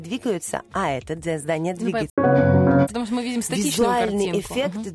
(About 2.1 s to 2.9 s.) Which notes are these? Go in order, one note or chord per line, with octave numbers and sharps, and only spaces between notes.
C#4
C#3 B3
F#2
F#3
C#3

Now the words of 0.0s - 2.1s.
двигаются, а это здание Ну, двигается.